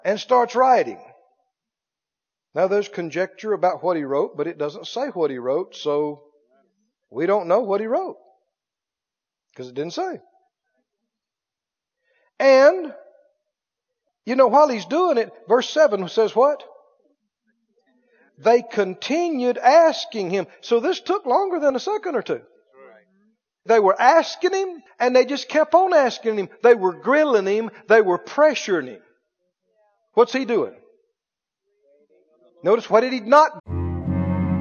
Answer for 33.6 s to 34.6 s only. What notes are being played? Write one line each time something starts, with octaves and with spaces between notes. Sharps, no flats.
F2 C#3 F3 C4 D#4
F#2 C#3 F3 C4 D#4
D#3 A3 C4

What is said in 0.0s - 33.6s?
and starts writing. Now there's conjecture about what he wrote, but it doesn't say what he wrote, so we don't know what he wrote. Because it didn't say. And, you know, while he's doing it, verse 7 says what? They continued asking him. So this took longer than a second or two. They were asking him and they just kept on asking him. They were grilling him. They were pressuring him. What's he doing? Notice what did he not